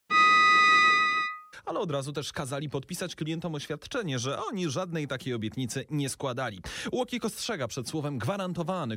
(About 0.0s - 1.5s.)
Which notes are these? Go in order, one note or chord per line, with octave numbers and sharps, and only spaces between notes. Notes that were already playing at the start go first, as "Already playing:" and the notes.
D#6 B6